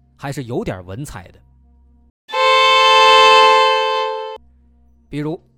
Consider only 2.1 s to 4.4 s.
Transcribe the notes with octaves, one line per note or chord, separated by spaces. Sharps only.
A4 C5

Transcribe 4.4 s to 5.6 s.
比如